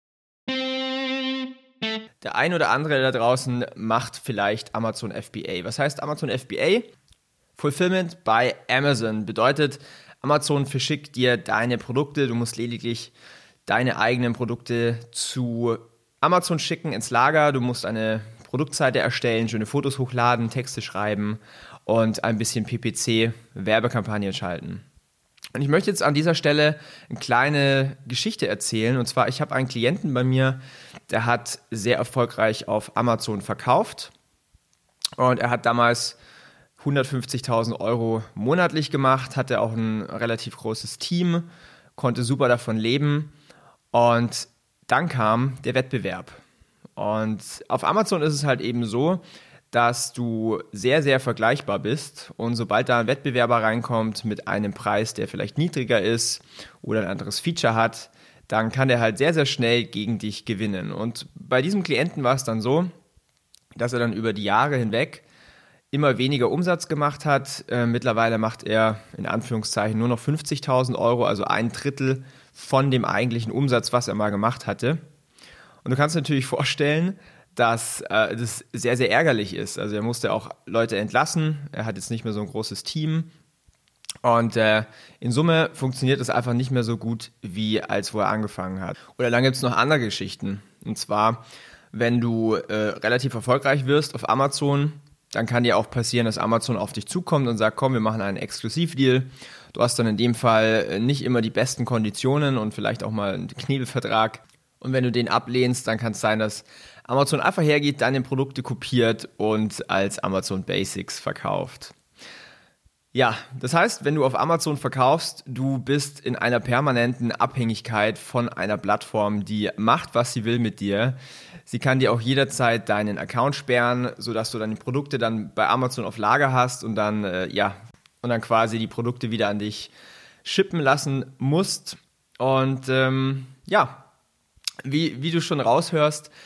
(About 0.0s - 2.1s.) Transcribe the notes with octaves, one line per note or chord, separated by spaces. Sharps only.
C4
A3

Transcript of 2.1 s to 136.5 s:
Der ein oder andere da draußen macht vielleicht Amazon FBA. Was heißt Amazon FBA? Fulfillment by Amazon bedeutet, Amazon verschickt dir deine Produkte. Du musst lediglich deine eigenen Produkte zu Amazon schicken ins Lager. Du musst eine Produktseite erstellen, schöne Fotos hochladen, Texte schreiben und ein bisschen PPC Werbekampagnen schalten. Und ich möchte jetzt an dieser Stelle eine kleine Geschichte erzählen. Und zwar, ich habe einen Klienten bei mir, der hat sehr erfolgreich auf Amazon verkauft. Und er hat damals 150.000 Euro monatlich gemacht, hatte auch ein relativ großes Team, konnte super davon leben. Und dann kam der Wettbewerb. Und auf Amazon ist es halt eben so, dass du sehr, sehr vergleichbar bist. Und sobald da ein Wettbewerber reinkommt mit einem Preis, der vielleicht niedriger ist oder ein anderes Feature hat, dann kann der halt sehr, sehr schnell gegen dich gewinnen. Und bei diesem Klienten war es dann so, dass er dann über die Jahre hinweg immer weniger Umsatz gemacht hat. Äh, mittlerweile macht er in Anführungszeichen nur noch 50.000 Euro, also ein Drittel von dem eigentlichen Umsatz, was er mal gemacht hatte. Und du kannst natürlich vorstellen, dass äh, das sehr, sehr ärgerlich ist. Also er musste auch Leute entlassen, er hat jetzt nicht mehr so ein großes Team. Und äh, in Summe funktioniert es einfach nicht mehr so gut, wie als wo er angefangen hat. Oder dann gibt es noch andere Geschichten. Und zwar, wenn du äh, relativ erfolgreich wirst auf Amazon, dann kann dir auch passieren, dass Amazon auf dich zukommt und sagt, komm, wir machen einen Exklusivdeal. Du hast dann in dem Fall äh, nicht immer die besten Konditionen und vielleicht auch mal einen Knebelvertrag. Und wenn du den ablehnst, dann kann es sein, dass Amazon einfach hergeht, deine Produkte kopiert und als Amazon Basics verkauft. Ja, das heißt, wenn du auf Amazon verkaufst, du bist in einer permanenten Abhängigkeit von einer Plattform, die macht, was sie will mit dir. Sie kann dir auch jederzeit deinen Account sperren, sodass du deine Produkte dann bei Amazon auf Lager hast und dann, äh, ja, und dann quasi die Produkte wieder an dich shippen lassen musst. Und ähm, ja, wie, wie du schon raushörst,